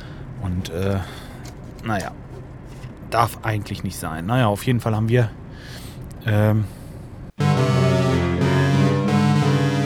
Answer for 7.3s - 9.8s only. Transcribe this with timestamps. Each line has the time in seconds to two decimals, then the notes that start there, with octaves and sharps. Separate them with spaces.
7.40 G2 D3
7.57 C3
7.74 F#2
8.08 F2
8.41 F#2 C#3
8.74 G2
9.08 G#2 D3
9.36 D3
9.42 G2 C#3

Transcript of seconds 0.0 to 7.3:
Und äh, naja, darf eigentlich nicht sein. Naja, auf jeden Fall haben wir ähm,